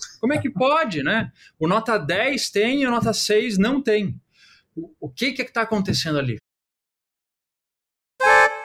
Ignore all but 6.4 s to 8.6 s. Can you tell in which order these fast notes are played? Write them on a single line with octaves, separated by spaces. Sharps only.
C5 G#5 A4 D5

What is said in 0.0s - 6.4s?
Como é que pode, né? O nota 10 tem e o nota 6 não tem. O, que que está acontecendo ali?